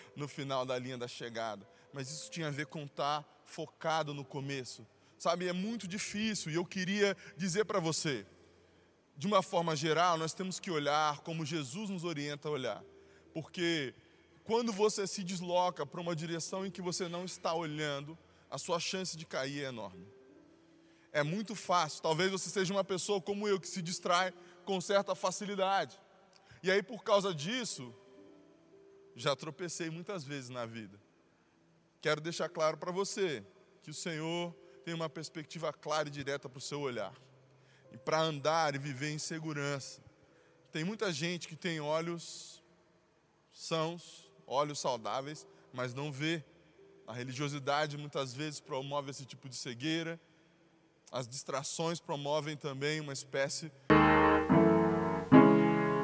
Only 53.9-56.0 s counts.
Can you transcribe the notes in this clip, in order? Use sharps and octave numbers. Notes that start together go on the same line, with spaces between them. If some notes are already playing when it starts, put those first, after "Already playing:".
Already playing: D#2 D#3 G#3 D#4 A4
F#2 E3 A3
C#3 E3 G#3 C#4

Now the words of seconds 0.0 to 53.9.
no final da linha da chegada. Mas isso tinha a ver com estar tá focado no começo. Sabe, é muito difícil e eu queria dizer para você, de uma forma geral, nós temos que olhar como Jesus nos orienta a olhar. Porque quando você se desloca para uma direção em que você não está olhando, a sua chance de cair é enorme. É muito fácil. Talvez você seja uma pessoa como eu que se distrai com certa facilidade. E aí, por causa disso, já tropecei muitas vezes na vida. quero deixar claro para você que o Senhor tem uma perspectiva clara e direta para o seu olhar. E para andar e viver em segurança. Tem muita gente que tem olhos sãos, olhos saudáveis, mas não vê. A religiosidade muitas vezes promove esse tipo de cegueira. As distrações promovem também uma espécie